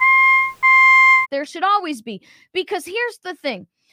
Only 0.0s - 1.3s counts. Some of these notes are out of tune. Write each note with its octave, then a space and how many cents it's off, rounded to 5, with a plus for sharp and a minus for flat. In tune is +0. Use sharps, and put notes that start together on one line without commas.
C6 +25
C6 +10